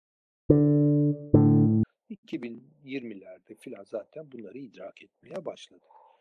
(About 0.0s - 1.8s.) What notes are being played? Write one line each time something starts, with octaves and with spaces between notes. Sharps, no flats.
D3
A2 D3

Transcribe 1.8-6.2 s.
2020'lerde filan zaten bunları idrak etmeye başladık.